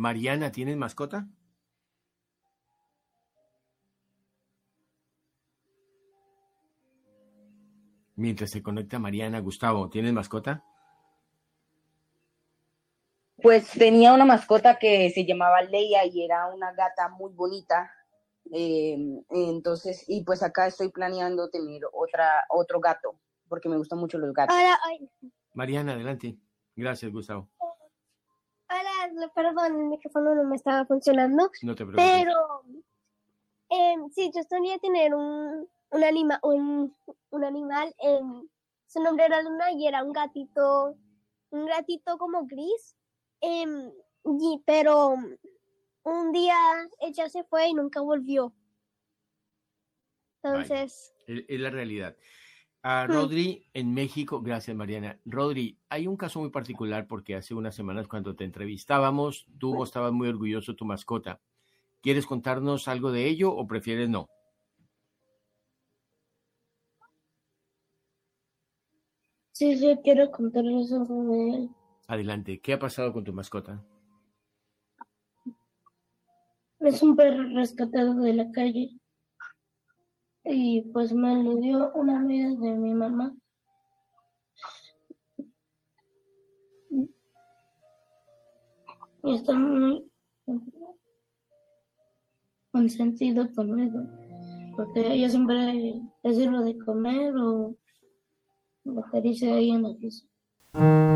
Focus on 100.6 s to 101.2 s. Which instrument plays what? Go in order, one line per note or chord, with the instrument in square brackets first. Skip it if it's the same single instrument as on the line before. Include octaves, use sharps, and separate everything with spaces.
[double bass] D#3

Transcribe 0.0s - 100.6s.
Mariana, ¿tienes mascota? Mientras se conecta Mariana, Gustavo, ¿tienes mascota? Pues tenía una mascota que se llamaba Leia y era una gata muy bonita. Eh, entonces, y pues acá estoy planeando tener otra, otro gato, porque me gustan mucho los gatos. Mariana, adelante. Gracias, Gustavo. Hola, perdón, el micrófono no me estaba funcionando. No te preocupes. Pero eh, sí, yo a tener un, un, anima, un, un animal, en, su nombre era Luna y era un gatito, un gatito como gris, em, y, pero un día ella se fue y nunca volvió. Entonces... es la realidad. A mm. Rodri en México, gracias Mariana. Rodri, hay un caso muy particular porque hace unas semanas cuando te entrevistábamos, tú estabas muy orgulloso de tu mascota. ¿Quieres contarnos algo de ello o prefieres no? Sí, sí, quiero contarles algo de él. Adelante, ¿qué ha pasado con tu mascota? Es un perro rescatado de la calle. Y pues me lo dio una amiga de mi mamá. Y está muy consentido conmigo. Porque ella siempre le sirve de comer o dice ahí en la pieza.